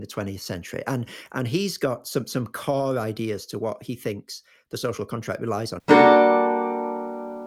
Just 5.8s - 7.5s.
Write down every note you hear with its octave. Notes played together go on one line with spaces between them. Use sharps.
G3 A#3 D4 F#4 A4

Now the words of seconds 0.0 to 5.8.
the 20th century, and and he's got some some core ideas to what he thinks the social contract relies on.